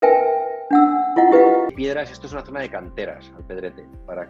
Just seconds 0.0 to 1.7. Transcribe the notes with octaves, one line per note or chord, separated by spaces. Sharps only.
A#4 B4 E5 G5 G#5
D4 F#5 E6
E4 F4 D#5 F#5
E4 G4 B4 D#5 F5